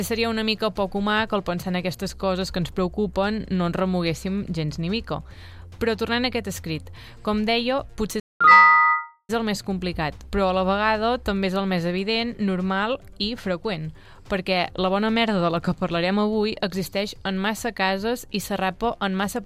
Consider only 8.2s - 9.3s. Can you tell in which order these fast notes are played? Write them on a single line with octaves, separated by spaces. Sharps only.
F6 D#6 B6 A#5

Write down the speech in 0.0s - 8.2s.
seria una mica poc humà que al pensar en aquestes coses que ens preocupen no ens remoguéssim gens ni mica. Però tornant a aquest escrit, com deia, potser